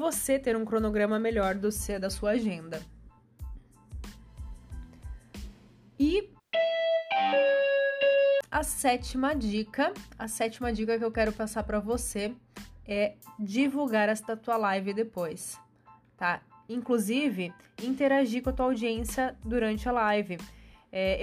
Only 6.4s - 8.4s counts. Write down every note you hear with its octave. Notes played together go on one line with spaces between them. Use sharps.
E5
D4 G5
C#5
C#5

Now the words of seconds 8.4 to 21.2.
a sétima dica, a sétima dica que eu quero passar para você é divulgar esta tua live depois, tá? inclusive, interagir com a tua audiência durante a live. É,